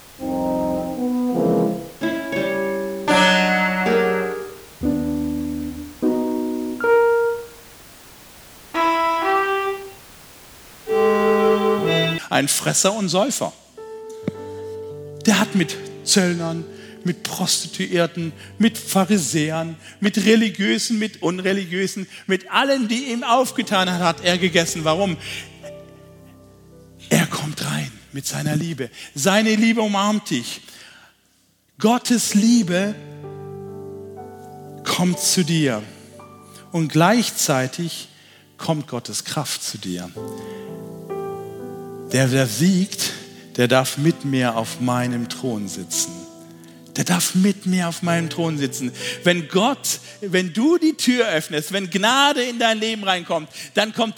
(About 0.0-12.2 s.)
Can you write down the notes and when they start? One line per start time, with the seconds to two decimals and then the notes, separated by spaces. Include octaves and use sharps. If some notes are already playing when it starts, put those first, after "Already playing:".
0.20 C2 F2 C4 D#4
0.98 B3
1.32 C#3 E3 F3 G#3 A#3 C4
2.01 C#4 E4
2.32 G3 C#5
3.08 F#3 D4 D#4 D5 A#5
3.86 G4 G#4 A#4
4.81 D#2 B3 D4
6.03 B3 D#4 F#4
6.81 A#4 F6
8.74 E4
9.24 G4
10.88 G#3 G4 A4
11.81 E3 E4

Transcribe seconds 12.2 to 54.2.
ein Fresser und Säufer. Der hat mit Zöllnern, mit Prostituierten, mit Pharisäern, mit Religiösen, mit Unreligiösen, mit allen, die ihm aufgetan hat, hat er gegessen. Warum? Er kommt rein mit seiner Liebe. Seine Liebe umarmt dich. Gottes Liebe kommt zu dir. Und gleichzeitig kommt Gottes Kraft zu dir. Der, der siegt, der darf mit mir auf meinem Thron sitzen. Der darf mit mir auf meinem Thron sitzen. Wenn Gott, wenn du die Tür öffnest, wenn Gnade in dein Leben reinkommt, dann kommt